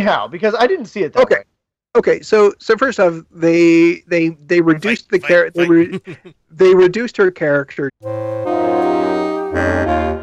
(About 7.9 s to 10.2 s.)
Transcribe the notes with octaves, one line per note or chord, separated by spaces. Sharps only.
A2 C5
F#2 D#4 F4
G4
F2 G3 A3 C#4 D#4
D#2 F4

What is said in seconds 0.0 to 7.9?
how because I didn't see it that Okay. way. Okay, so so first off, they they they reduced the character they, re- they reduced her character